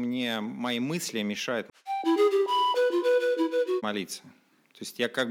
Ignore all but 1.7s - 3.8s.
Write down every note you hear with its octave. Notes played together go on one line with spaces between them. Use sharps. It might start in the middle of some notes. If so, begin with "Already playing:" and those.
G5
E4
G#4
G4
B5
B4
F4
B4
B4
E4
B4
F#4